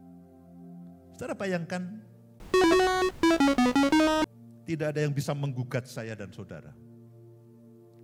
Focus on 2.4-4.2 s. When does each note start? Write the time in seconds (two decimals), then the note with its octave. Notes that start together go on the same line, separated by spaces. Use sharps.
2.54 F#4
2.64 E4
2.72 F#4
3.23 E4
3.40 C#4
3.58 B3
3.76 C#4
3.92 D#4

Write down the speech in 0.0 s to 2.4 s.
Saudara bayangkan